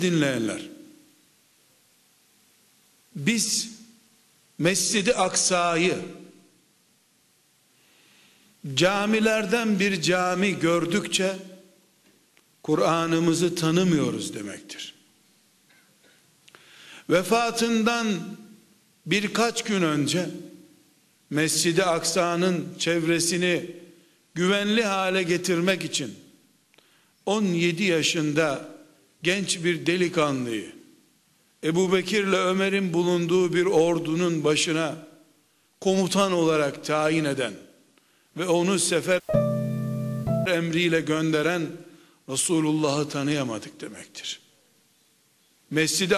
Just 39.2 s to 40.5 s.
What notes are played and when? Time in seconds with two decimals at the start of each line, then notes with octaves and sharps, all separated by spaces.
39.29 D#5
39.33 C3 E3 A3 D5
40.27 C3 E3 A3 E5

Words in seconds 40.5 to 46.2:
emriyle gönderen Resulullah'ı tanıyamadık demektir. Mescid-i